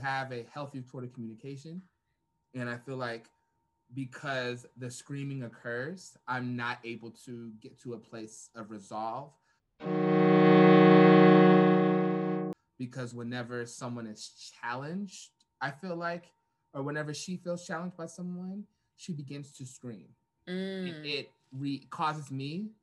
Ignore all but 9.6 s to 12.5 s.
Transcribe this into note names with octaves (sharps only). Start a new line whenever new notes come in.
D#3 F#3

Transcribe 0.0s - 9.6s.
have a healthy sort of communication. And I feel like because the screaming occurs, I'm not able to get to a place of resolve